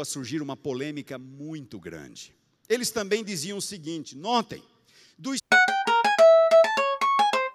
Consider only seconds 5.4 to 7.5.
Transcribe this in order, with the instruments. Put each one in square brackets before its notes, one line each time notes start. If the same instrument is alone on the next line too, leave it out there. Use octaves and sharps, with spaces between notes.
[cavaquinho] F#5
G5
A#4
G#5
E5
E5
A5
C#5
C#6
G#5
C5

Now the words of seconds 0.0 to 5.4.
surgir uma polêmica muito grande. Eles também diziam o seguinte: notem, dos